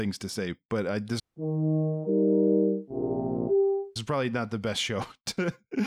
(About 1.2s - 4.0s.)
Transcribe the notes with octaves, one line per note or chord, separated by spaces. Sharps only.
D#3
G3 D#4 A#4
A#1 C3
G4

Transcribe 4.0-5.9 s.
is probably not the best show. To,